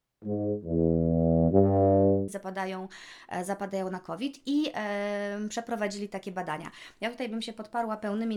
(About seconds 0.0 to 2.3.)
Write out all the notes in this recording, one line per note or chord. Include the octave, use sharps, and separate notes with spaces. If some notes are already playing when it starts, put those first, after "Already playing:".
G#2
E2
G2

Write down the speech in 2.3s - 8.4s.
zapadają, e, zapadają na COVID i przeprowadzili takie badania. Ja tutaj bym się podparła pełnymi